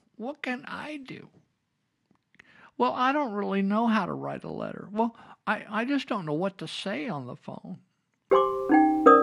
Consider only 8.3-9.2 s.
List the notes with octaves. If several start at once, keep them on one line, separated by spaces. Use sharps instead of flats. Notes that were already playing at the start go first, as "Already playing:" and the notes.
G4 C5 G#5 C6 D6
C#4 D#4 G5
C#4 A#4 C5 D5 D#6